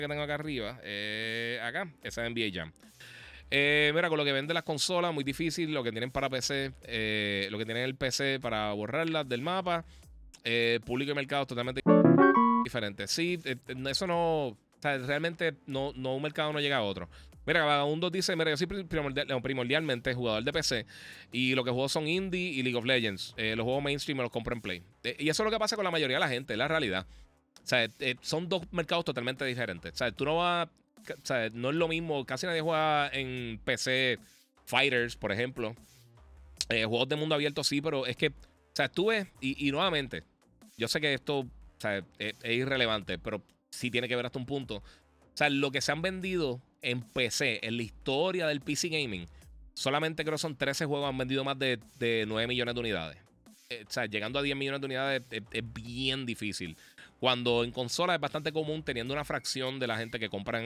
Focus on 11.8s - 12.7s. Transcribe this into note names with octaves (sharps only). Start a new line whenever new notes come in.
F3 A3 D4 A4 C#5 D5
C3 E3 B3 C#4 E4 F4
C#4 F#4 G4 C#6 G6
A#3 B5 C#6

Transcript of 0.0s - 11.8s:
que tengo acá arriba, acá, esa es NBA Jam. Eh, mira, con lo que venden las consolas, muy difícil. Lo que tienen para PC, eh, lo que tienen el PC para borrarlas del mapa. Eh, público y mercado totalmente